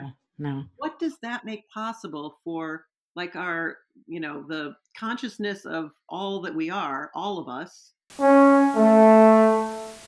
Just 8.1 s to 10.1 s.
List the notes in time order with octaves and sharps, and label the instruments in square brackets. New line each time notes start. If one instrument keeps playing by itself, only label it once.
[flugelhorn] C#4
A3